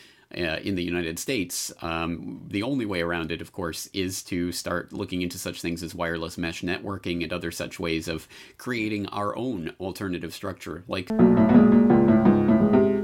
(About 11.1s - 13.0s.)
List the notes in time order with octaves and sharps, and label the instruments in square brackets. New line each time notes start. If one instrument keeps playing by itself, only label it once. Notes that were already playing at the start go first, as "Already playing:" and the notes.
Already playing: [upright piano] A3
[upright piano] B1 [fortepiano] A#2
[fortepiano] A2
B2
[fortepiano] A#2 [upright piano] G#3
[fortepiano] A#2
[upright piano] C#2 [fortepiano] A#2
[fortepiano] A2
[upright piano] C#2 [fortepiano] G#2
[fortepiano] A2
[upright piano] G#3
[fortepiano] C3